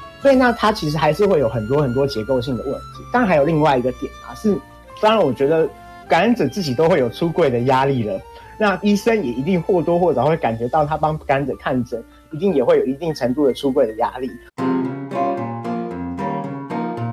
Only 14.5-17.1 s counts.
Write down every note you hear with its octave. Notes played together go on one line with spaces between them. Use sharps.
C3 F3 G#3
C#3
G3 C#4 F4
A#2
F3 A#3
F2
D#3 G3 A#3 C#4
C#3
F3 A#3 D#4
A#2